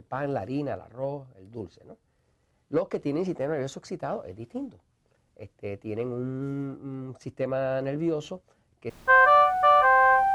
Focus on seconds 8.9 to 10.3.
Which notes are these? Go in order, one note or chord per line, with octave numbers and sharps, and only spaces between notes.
C5 F#5
D5
D5
C5 G5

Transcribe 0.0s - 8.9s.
pan, la harina, el arroz, el dulce. ¿no? Los que tienen sistema nervioso excitado es distinto. Este, tienen un sistema nervioso que